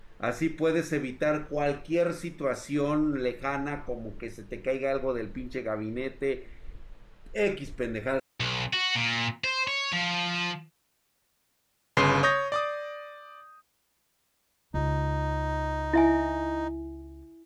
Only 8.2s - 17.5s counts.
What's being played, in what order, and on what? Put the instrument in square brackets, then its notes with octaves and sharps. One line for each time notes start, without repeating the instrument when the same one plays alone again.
[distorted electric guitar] B1
F#4
A#2
C5
C#5
F3
[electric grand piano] G1 C#3 B4 C6 C7
C#5 D#6 G6 A#6
D5 D6 D#6
[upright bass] C#2 [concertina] D#4
[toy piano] E4 E5 G#5